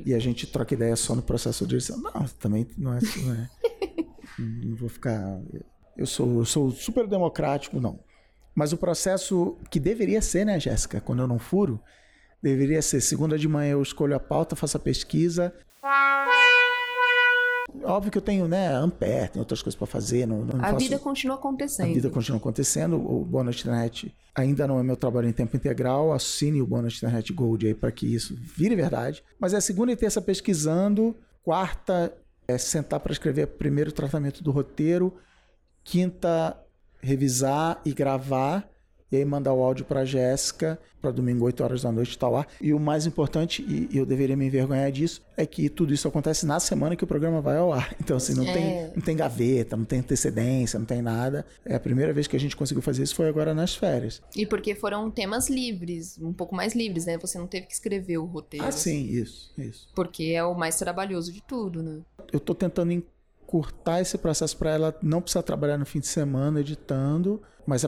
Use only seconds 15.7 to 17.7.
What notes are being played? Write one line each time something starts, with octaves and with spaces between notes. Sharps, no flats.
C#4
B4
B4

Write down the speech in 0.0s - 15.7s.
E a gente troca ideia só no processo de edição. Não, também não é. Não, é, não vou ficar. Eu sou, eu sou super democrático, não. Mas o processo que deveria ser, né, Jéssica, quando eu não furo, deveria ser segunda de manhã eu escolho a pauta, faço a pesquisa.